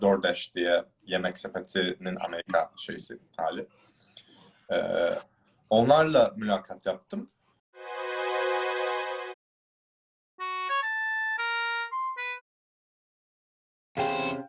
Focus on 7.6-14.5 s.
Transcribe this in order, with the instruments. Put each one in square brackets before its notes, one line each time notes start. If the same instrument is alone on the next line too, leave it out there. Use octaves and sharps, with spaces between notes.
[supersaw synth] F#4 B4 C5 D#5 G#5
[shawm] F#4
C#5
A5
A#4
C6
B4
[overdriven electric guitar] E2 C5 [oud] C3 C#4 G#4 [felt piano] F5 G5